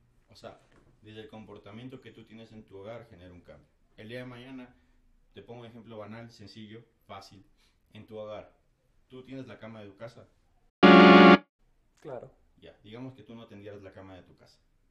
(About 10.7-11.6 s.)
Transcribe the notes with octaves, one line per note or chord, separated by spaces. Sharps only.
F#3 G#3 C#4 D4 F4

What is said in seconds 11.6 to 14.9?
Claro. Ya, digamos que tú no tendrías la cama de tu casa.